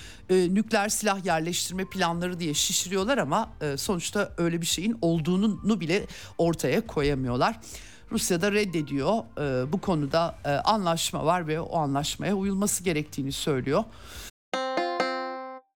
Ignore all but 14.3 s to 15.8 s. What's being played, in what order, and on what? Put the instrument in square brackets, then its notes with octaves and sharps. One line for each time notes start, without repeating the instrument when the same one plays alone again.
[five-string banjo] C4
F4
C4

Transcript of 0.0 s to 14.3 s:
E, nükleer silah yerleştirme planları diye şişiriyorlar ama e, sonuçta öyle bir şeyin olduğunu bile ortaya koyamıyorlar. Rusya da reddediyor. E, bu konuda e, anlaşma var ve o anlaşmaya uyulması gerektiğini söylüyor.